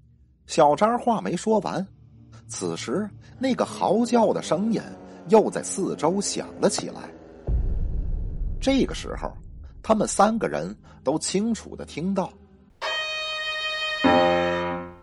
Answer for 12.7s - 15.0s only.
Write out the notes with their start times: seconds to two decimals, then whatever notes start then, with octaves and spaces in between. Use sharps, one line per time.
12.82 D#5
14.04 F2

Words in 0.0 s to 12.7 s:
小张话没说完，此时那个嚎叫的声音又在四周响了起来。这个时候，他们三个人都清楚的听到，